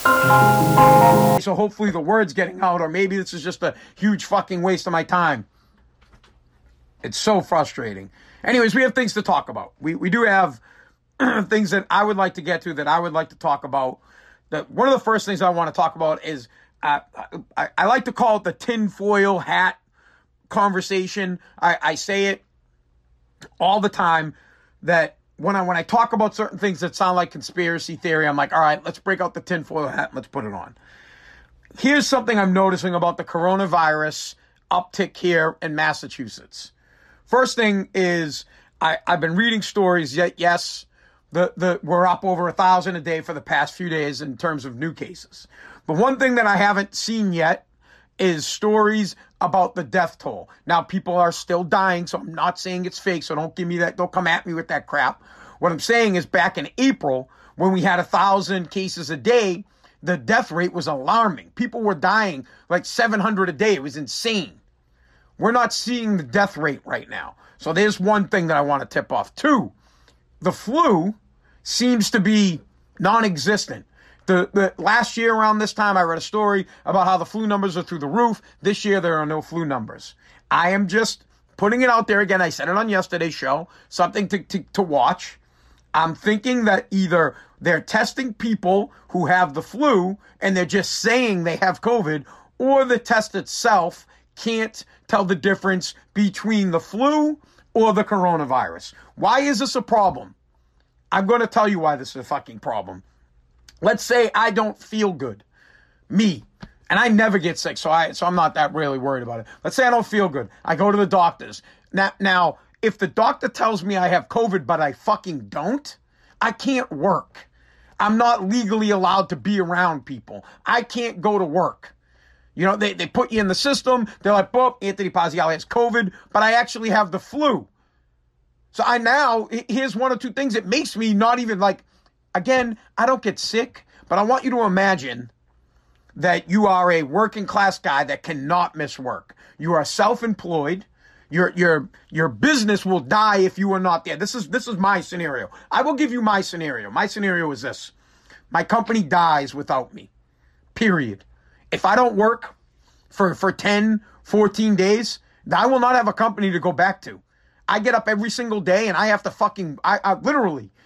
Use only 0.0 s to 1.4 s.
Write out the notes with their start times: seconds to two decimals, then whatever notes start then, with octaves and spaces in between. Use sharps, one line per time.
0.05 C4 C6 F6
0.23 C3
0.29 G#5 C6
0.41 G#3
0.60 D#3
0.77 C4 G#5 C6
0.95 G#3
1.01 F5 A#5
1.12 G#3